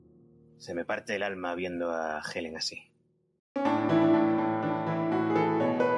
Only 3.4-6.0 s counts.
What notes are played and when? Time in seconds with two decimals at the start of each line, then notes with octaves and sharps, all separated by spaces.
3.56 C#4
3.65 A2 D4
3.77 D4
3.89 E3 E4
4.02 D4
4.14 A2 D4
4.38 A2
4.62 E3 D4
4.87 E3 E4
5.11 A2 F#4
5.30 G#4
5.35 E3 A4
5.60 B2 C#5
5.80 B4